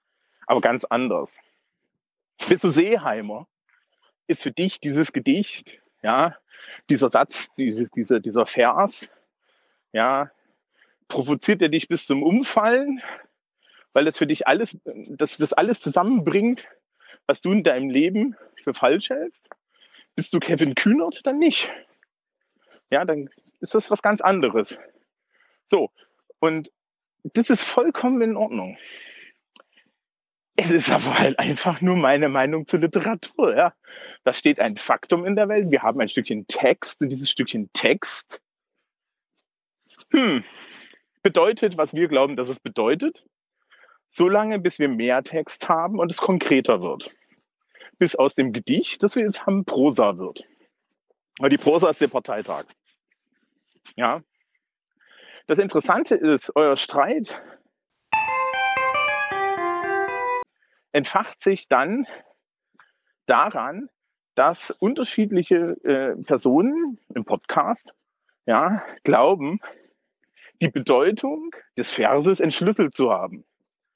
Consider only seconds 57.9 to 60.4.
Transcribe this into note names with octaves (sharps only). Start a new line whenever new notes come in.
A5
C5
G5
C5
D5
G#5
G4
F4
G4
B4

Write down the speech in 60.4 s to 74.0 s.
entfacht sich dann daran, dass unterschiedliche äh, Personen im Podcast ja, glauben, die Bedeutung des Verses entschlüsselt zu haben.